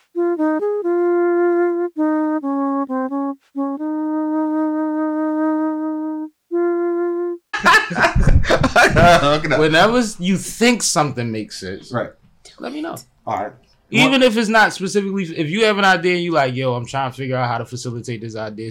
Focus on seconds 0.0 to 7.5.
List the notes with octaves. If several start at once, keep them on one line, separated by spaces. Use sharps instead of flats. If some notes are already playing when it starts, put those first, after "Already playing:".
F4
D#4
G#4
F4
D#4
C#4
C4
C#4
C#4
D#4
F4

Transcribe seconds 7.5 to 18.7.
Hook it up. whenever you think something makes sense, right. Let me know. All right. Even if it's not specifically, if you have an idea and you like, yo, I'm trying to figure out how to facilitate this idea.